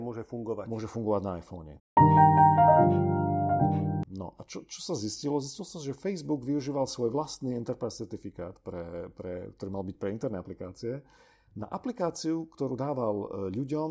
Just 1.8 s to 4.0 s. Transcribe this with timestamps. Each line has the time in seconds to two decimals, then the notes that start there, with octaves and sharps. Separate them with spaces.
1.97 G2 D#3 A#5
2.17 G5
2.37 G5
2.57 F5
2.68 D#5
2.76 G2 D3 F3 F5
3.49 F5
3.59 G2 D#3 G5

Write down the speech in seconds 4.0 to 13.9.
No a čo, čo sa zistilo? Zistilo sa, že Facebook využíval svoj vlastný enterprise certifikát, pre, pre, ktorý mal byť pre interné aplikácie, na aplikáciu, ktorú dával e, ľuďom,